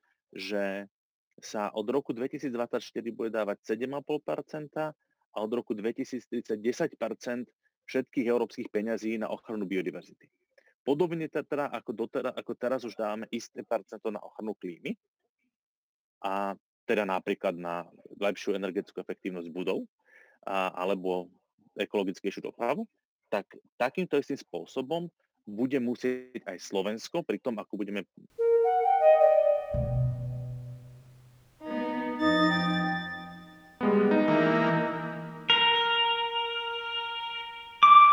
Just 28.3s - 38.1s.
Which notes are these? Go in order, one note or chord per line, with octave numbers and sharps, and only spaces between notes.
A#4
F#5
G5
D#5
D5
B2
B3 D#4
F2 D#4 A6
G5
G3 G#3 B3
D#4
E3 A#3
A#4
D6